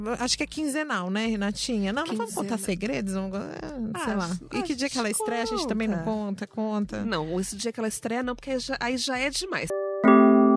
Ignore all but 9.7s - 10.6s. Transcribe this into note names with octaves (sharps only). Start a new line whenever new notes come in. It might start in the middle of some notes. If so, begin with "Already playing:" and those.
Already playing: G4 D5
A3 C4 G4